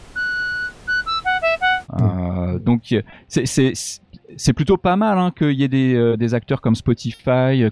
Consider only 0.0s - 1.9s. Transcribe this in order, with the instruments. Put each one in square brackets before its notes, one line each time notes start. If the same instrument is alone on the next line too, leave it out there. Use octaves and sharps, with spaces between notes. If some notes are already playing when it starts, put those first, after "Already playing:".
[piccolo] F#6
F#6
E6
F#5
E5
F#5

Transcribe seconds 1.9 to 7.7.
Euh, donc c'est c'est plutôt pas mal hein, qu'il y ait des, euh, des acteurs comme Spotify, euh,